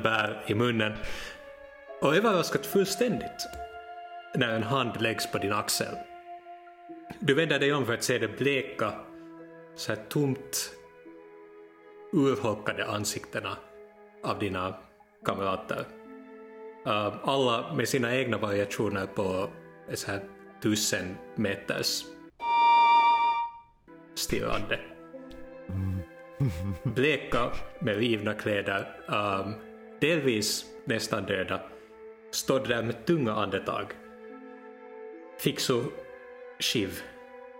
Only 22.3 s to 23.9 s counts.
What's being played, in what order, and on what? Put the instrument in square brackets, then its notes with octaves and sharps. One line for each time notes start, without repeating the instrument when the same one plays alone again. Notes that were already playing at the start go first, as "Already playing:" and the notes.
[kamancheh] A#5 D6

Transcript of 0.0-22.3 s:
bär i munnen och överraskat fullständigt när en hand läggs på din axel. Du vänder dig om för att se det bleka, så här tomt urholkade ansiktena av dina kamrater. Uh, alla med sina egna variationer på så här tusen meters